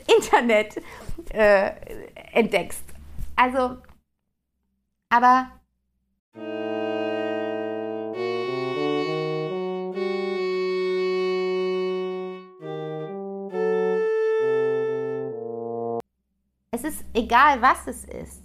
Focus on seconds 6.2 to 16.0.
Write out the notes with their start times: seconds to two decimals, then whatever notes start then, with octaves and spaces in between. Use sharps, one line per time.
6.37 A2 D#4
8.15 A#2 F#4
8.45 C3
8.74 D3
9.05 D#3
9.49 F#3
9.94 G3 F#4
10.38 F#3
12.61 D#3 G4
13.07 G3
13.51 F#3 A4
14.41 C3
14.85 C3
15.31 A#2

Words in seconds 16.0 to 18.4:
es ist egal, was es ist.